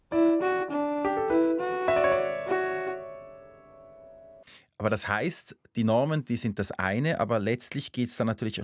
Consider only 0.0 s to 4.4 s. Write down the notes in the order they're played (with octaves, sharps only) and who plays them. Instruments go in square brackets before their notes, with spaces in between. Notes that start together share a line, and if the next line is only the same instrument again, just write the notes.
[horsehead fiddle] E4 [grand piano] D5
[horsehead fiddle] F#4
D4
[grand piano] G4
A4
[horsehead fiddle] E4 [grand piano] B4
[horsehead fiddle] F#4
[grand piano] E5
D5
C#5
D5
[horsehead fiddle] F#4